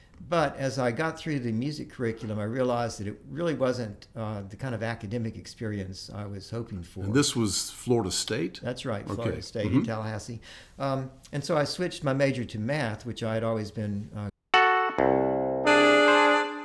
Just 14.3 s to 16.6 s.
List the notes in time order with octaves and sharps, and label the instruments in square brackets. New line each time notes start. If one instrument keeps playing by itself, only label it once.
[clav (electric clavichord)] F#4 A4 F#5
C2
[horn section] D4 G#4
[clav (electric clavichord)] C5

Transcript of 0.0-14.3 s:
But as I got through the music curriculum, I realized that it really wasn't uh, the kind of academic experience I was hoping for. And this was Florida State? That's right, Okay. Florida State Mhm. in Tallahassee. Um, and so I switched my major to math, which I had always been uh,